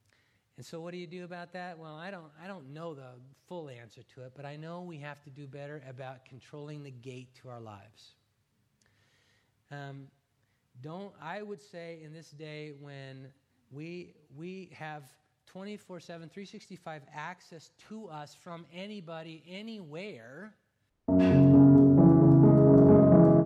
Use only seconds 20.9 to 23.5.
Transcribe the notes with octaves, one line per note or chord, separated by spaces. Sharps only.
F#2
C#3
C#3
C#3
E3
C#3
G#3
F#2
G#3
E3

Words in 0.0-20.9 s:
so what do you do about that? Well, I don't I don't know the full answer to it, but I know we have to do better about controlling the gate to our lives. Um, don't I would say in this day when we, we have 24 7, 365 access to us from anybody, anywhere,